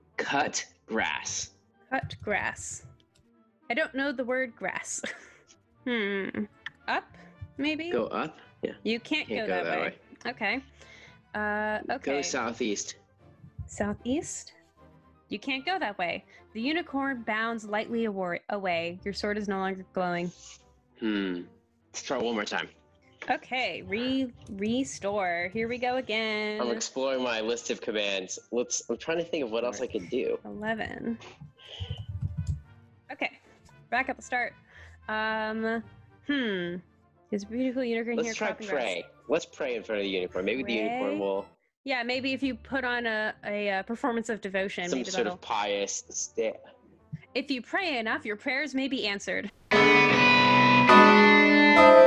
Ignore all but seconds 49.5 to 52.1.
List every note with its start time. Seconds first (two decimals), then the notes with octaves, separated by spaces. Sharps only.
49.72 D3 G#3 B3
50.10 C2 B3 B4
50.89 G#3 D4 F#4 B4 D#5
51.76 E4 C5 D#5